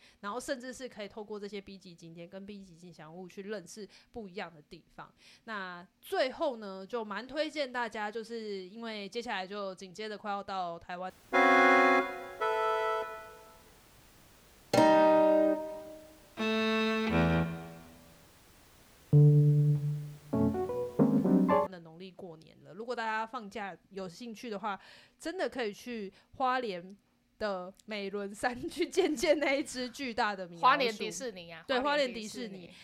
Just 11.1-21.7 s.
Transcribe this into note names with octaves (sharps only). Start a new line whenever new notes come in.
C4 C#4 F#4 B4 F5 G#5
A4 B4 E5
G3 D#4
A3
E2
D3
F2 B2 A3 C#4
F#4
B4
D#3 G#3 A#3 C4 C#4
F#3 G3 C4 D4 D#4
G#4 C#5 D5 A5 C6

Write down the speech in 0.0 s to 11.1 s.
然后甚至是可以透过这些 B 级景点跟 B 级吉祥物去认识不一样的地方。那最后呢，就蛮推荐大家，就是因为接下来就紧接着快要到台湾。